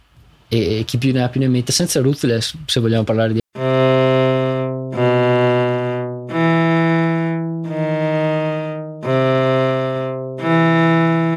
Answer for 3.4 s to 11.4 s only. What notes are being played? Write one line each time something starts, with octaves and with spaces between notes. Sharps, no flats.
C3
B2
E3
D#3
C3
E3